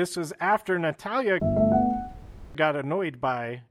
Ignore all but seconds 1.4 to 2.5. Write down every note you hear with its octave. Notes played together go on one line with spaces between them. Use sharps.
G1 E5
A3 E5
B3 F#5